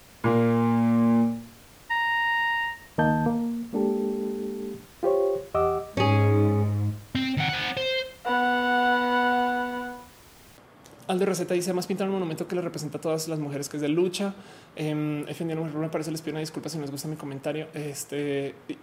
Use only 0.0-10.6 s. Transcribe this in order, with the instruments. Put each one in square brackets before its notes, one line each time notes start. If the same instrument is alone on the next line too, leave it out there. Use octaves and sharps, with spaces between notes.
[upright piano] A#2 A#3
[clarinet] A#5
[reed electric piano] C#2 D#3 A#3 D#5 A5 G6
A#3
G#3 A#3 D4 G4 A4
F4 G4 C5 C#5
E2 G4 D#5 F#5 D6 E6
[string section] G#2 [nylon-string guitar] C#4 G#4
[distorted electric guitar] C4
D#3 F#5
C4 F#5
C5
[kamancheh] B3 F#5